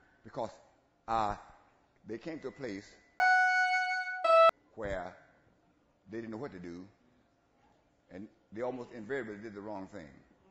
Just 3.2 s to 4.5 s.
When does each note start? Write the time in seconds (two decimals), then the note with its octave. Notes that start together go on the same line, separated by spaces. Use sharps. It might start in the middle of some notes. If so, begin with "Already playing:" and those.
Already playing: F#5
4.25 E5